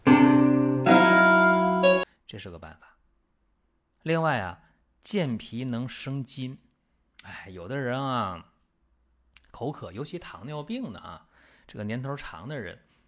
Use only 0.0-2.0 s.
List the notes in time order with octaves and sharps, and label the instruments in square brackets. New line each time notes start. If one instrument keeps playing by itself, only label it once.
[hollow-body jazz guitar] C3 D4
[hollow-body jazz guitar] F#3 D#4 E4 [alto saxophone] F5
[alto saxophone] C#5